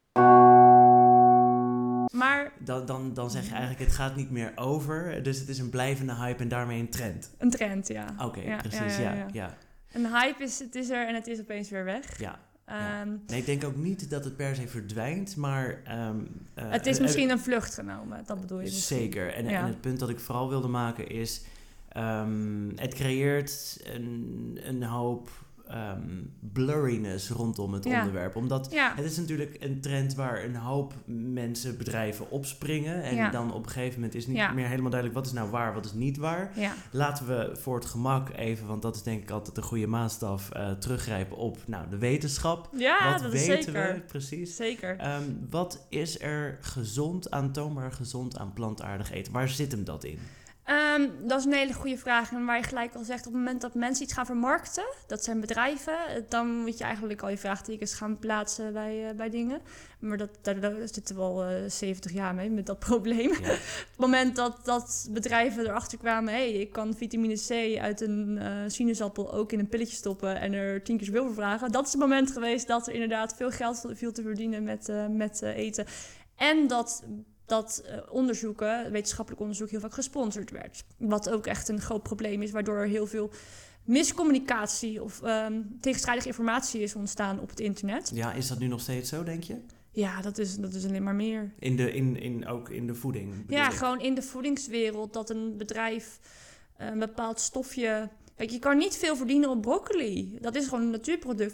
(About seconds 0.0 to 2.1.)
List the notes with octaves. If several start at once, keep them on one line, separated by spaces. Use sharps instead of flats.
B2 F#4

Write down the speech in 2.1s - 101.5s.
Maar Dan, dan, dan zeg je eigenlijk, het gaat niet meer over. Dus het is een blijvende hype en daarmee een trend. een trend, ja. Oké, Ja, precies. Ja, ja, ja. Een hype is, het is er en het is opeens weer weg. ja. Ja. Ehm, Nee, ik denk ook niet dat het per se verdwijnt, maar... ehm, eh, Het is misschien een vlucht genomen, dat bedoel je misschien. Zeker. En, Ja. en het punt dat ik vooral wilde maken is... ehm, het creëert een, een hoop ehm, blurriness rondom het Ja. onderwerp. Omdat Ja, het is natuurlijk een trend waar een hoop mensen, bedrijven opspringen. En Ja. dan op een gegeven moment is niet meer helemaal duidelijk... wat is nou waar, wat is niet waar. Laten we voor het gemak even, want dat is denk ik altijd een goede maatstaf... eh, teruggrijpen op nou, de wetenschap. ja wat dat is weten zeker. we precies? Zeker. Ehm, wat is er gezond, aantoonbaar gezond aan plantaardig eten? Waar zit hem dat in? Ehm, dat is een hele goede vraag. En waar je gelijk al zegt, op het moment dat mensen iets gaan vermarkten, dat zijn bedrijven, eh, dan moet je eigenlijk al je vraagtekens gaan plaatsen bij, eh, bij dingen. Maar dat, daar, daar zitten we al eh, 70 jaar mee met dat probleem. Ja. Op het moment dat, dat bedrijven erachter kwamen, hé, hey, ik kan vitamine C uit een eh, sinaasappel ook in een pilletje stoppen en er tien keer zoveel voor vragen. Dat is het moment geweest dat er inderdaad veel geld viel te verdienen met, met eten. En dat, dat eh, onderzoeken, wetenschappelijk onderzoek, heel vaak gesponsord werd. Wat ook echt een groot probleem is, waardoor er heel veel miscommunicatie of ehm, tegenstrijdige informatie is ontstaan op het internet. ja, is dat nu nog steeds zo, denk je? Ja, dat is, dat is alleen maar meer. In de, in, in, ook in de voeding. Ja, ik. gewoon in de voedingswereld dat een bedrijf eh, een bepaald stofje. Kijk, je kan niet veel verdienen op broccoli. Dat is gewoon een natuurproduct.